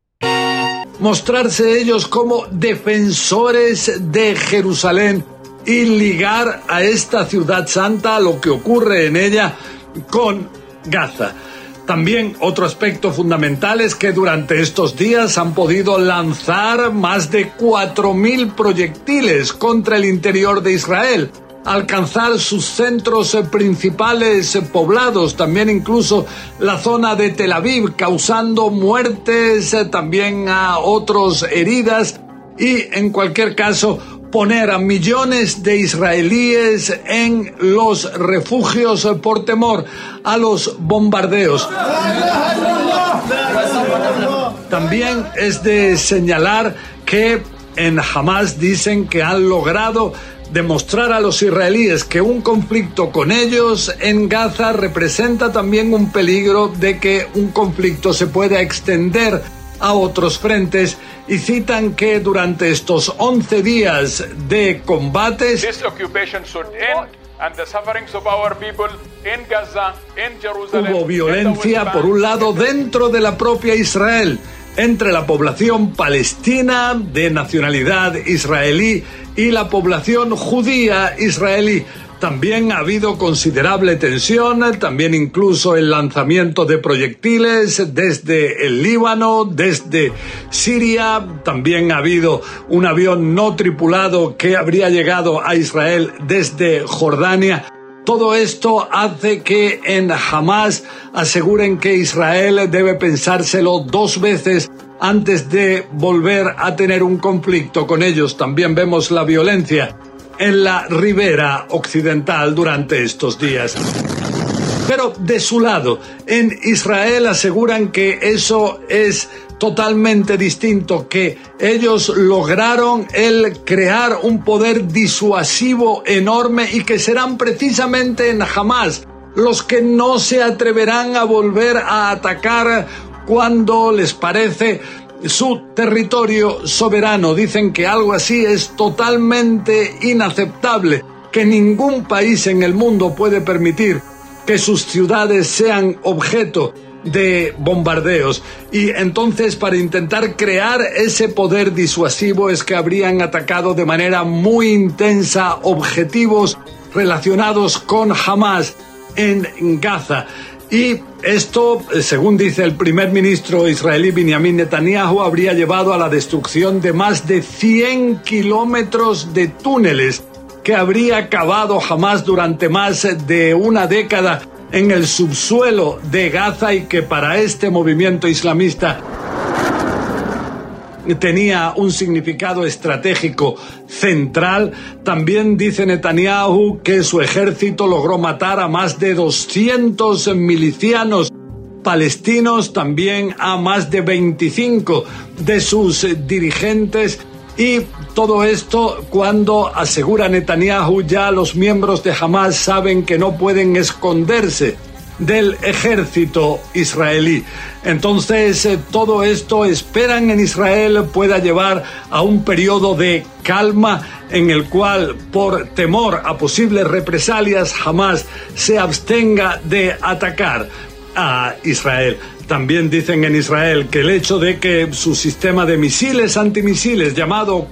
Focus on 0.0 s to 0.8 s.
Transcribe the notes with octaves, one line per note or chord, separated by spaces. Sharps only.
C3 C4 F#4 A#4 A#5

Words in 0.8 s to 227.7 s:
mostrarse ellos como defensores de Jerusalén y ligar a esta ciudad santa, lo que ocurre en ella, con Gaza. También otro aspecto fundamental es que durante estos días han podido lanzar más de 4.000 proyectiles contra el interior de Israel alcanzar sus centros principales poblados, también incluso la zona de Tel Aviv, causando muertes, eh, también a otros heridas y en cualquier caso poner a millones de israelíes en los refugios por temor a los bombardeos. También es de señalar que en Hamas dicen que han logrado demostrar a los israelíes que un conflicto con ellos en Gaza representa también un peligro de que un conflicto se pueda extender a otros frentes. Y citan que durante estos 11 días de combates hubo violencia por un lado dentro de la propia Israel entre la población palestina de nacionalidad israelí y la población judía israelí. También ha habido considerable tensión, también incluso el lanzamiento de proyectiles desde el Líbano, desde Siria, también ha habido un avión no tripulado que habría llegado a Israel desde Jordania. Todo esto hace que en Hamas aseguren que Israel debe pensárselo dos veces antes de volver a tener un conflicto con ellos. También vemos la violencia en la ribera occidental durante estos días. Pero de su lado, en Israel aseguran que eso es totalmente distinto, que ellos lograron el crear un poder disuasivo enorme y que serán precisamente en Hamas los que no se atreverán a volver a atacar cuando les parece su territorio soberano. Dicen que algo así es totalmente inaceptable, que ningún país en el mundo puede permitir que sus ciudades sean objeto de bombardeos y entonces para intentar crear ese poder disuasivo es que habrían atacado de manera muy intensa objetivos relacionados con Hamas en Gaza. Y esto, según dice el primer ministro israelí Benjamin Netanyahu, habría llevado a la destrucción de más de 100 kilómetros de túneles que habría cavado Hamas durante más de una década en el subsuelo de Gaza y que para este movimiento islamista tenía un significado estratégico central. También dice Netanyahu que su ejército logró matar a más de 200 milicianos palestinos, también a más de 25 de sus dirigentes y todo esto cuando asegura Netanyahu ya los miembros de Hamas saben que no pueden esconderse del ejército israelí. Entonces, eh, todo esto esperan en Israel pueda llevar a un periodo de calma en el cual, por temor a posibles represalias, jamás se abstenga de atacar a Israel. También dicen en Israel que el hecho de que su sistema de misiles antimisiles llamado